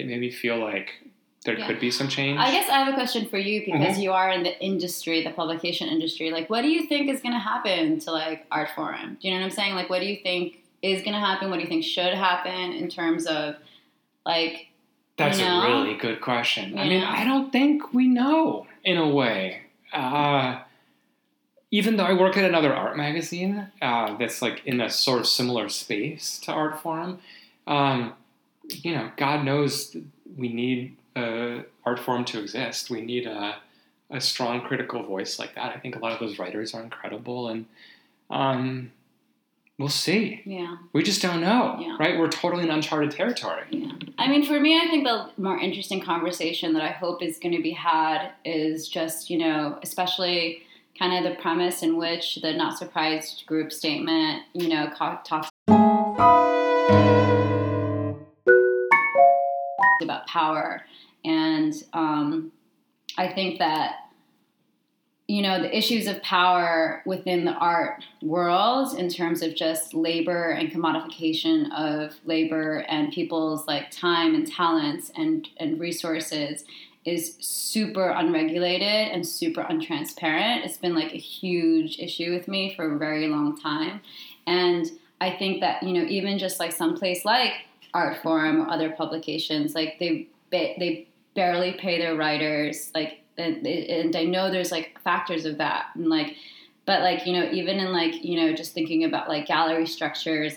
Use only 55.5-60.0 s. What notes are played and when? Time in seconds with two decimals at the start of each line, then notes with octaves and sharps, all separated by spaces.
55.68 G#3 A3 G#4 E5 G#5
56.18 D4 E4 B4 F5 B5 D#6
56.88 G#2 D3
58.47 F#4 B4 F#6
58.91 A#5 C#6 A6 C#7
59.15 C#5 F5
59.79 G5 B5 A#6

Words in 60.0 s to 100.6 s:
about power, and um, I think that you know the issues of power within the art world in terms of just labor and commodification of labor and people's like time and talents and and resources is super unregulated and super untransparent. It's been like a huge issue with me for a very long time. And i think that you know even just like someplace like art forum or other publications like they they barely pay their writers like and, and i know there's like factors of that. And like but like you know even in like you know just thinking about like gallery structures